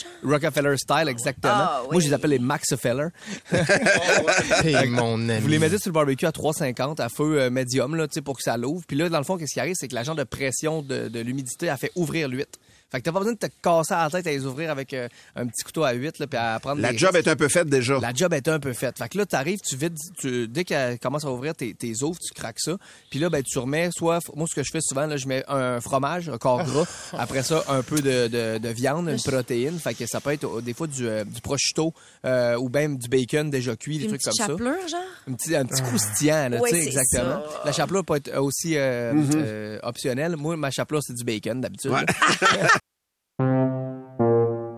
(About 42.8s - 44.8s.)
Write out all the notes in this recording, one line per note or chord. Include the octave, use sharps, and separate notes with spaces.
C3
A#2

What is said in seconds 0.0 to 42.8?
Rockefeller style, exactement. Ah, Moi, je les appelle les Maxfeller. Mon ami. Vous les mettez sur le barbecue à 350 à feu euh, médium là, tu sais, pour que ça l'ouvre. Puis là, dans le fond, qu'est-ce qui arrive, c'est que l'agent de pression de, de l'humidité a fait ouvrir l'huître. Fait que t'as pas besoin de te casser la tête à les ouvrir avec euh, un petit couteau à huître là, puis à prendre La des job risques. est un peu faite déjà. La job est un peu faite. Fait que là, t'arrives, tu vides, tu, dès qu'elle commence à ouvrir tes, tes ouvres, tu craques ça. Puis là, ben, tu remets soit, moi, ce que je fais souvent, là, je mets un fromage, un corps gras. Après ça, un peu de, de, de viande, une protéine. Fait que ça peut être des fois du, euh, du prosciutto, euh, ou même du bacon déjà cuit, des Une trucs comme ça. chapelure, genre? Un petit, un petit croustillant, là, Ouais, tu sais, exactement. ça. La chapelure peut être aussi euh, euh, optionnelle. Moi, ma chapelure, c'est du bacon, d'habitude. Ouais.